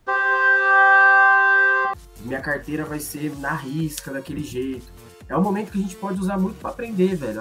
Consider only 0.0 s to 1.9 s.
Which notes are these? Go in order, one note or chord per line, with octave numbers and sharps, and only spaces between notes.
G4 C5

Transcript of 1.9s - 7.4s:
minha carteira vai ser na risca daquele jeito. É um momento que a gente pode usar muito para aprender, velho.